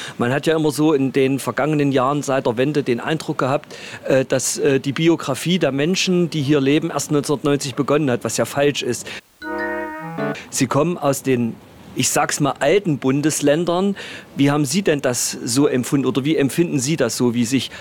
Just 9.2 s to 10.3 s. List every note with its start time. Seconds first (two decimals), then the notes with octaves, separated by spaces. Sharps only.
9.42 C#2 D#4 F#6
9.58 F#6 A6 A#6
10.00 E3
10.18 D3 G#3 C#4 D4 E5 F#6